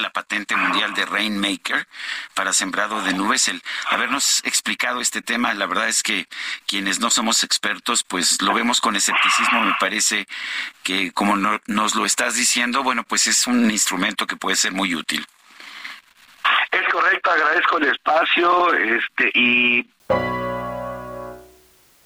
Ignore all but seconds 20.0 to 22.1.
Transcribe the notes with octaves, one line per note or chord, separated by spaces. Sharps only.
B1 C#5 D5 B5 B6